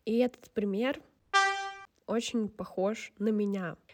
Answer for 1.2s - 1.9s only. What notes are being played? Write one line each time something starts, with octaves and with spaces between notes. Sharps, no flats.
G4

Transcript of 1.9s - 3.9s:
очень похож на меня,